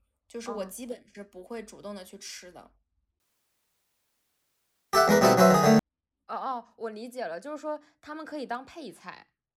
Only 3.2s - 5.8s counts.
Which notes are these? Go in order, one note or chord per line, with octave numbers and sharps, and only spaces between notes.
G4 A4 E5 F#5
E2 G#3 A#4 B4
B2 G3 C4 D#4 E4 A4
F#3 C#4 B4 C5 E5
D#3 G#4
D3 D#3 A3